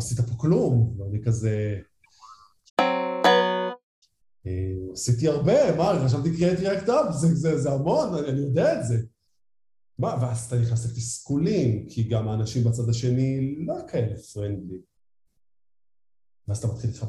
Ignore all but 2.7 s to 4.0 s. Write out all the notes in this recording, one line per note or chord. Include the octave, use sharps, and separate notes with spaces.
F#3 C4
F#3 B3 B4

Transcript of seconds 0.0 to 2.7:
עשית פה כלום, ואני כזה...